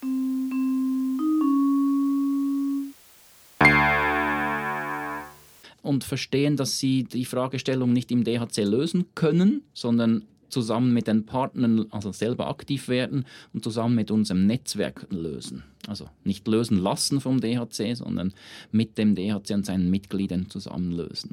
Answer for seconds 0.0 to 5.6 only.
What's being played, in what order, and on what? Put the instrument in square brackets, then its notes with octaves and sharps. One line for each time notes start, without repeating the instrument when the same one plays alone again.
[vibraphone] C4
C4
D#4
C#4
[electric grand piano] D2 C7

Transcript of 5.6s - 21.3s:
und verstehen, dass sie die Fragestellung nicht im DHC lösen können, sondern zusammen mit den Partnern, also selber aktiv werden und zusammen mit unserem Netzwerk lösen. Also nicht lösen lassen vom DHC, sondern mit dem DHC und seinen Mitgliedern zusammen lösen.